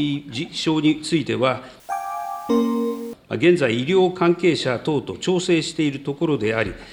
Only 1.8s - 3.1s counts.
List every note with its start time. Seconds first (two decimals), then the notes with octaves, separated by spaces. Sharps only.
1.89 F5 G5 G#5 D6
2.49 A#3 C#4 A#4 C6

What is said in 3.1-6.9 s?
現在、医療関係者等と調整しているところであり、